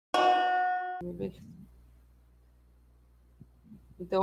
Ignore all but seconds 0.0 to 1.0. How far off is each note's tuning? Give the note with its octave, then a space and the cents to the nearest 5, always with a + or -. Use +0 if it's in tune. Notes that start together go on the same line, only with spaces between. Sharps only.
F#4 -25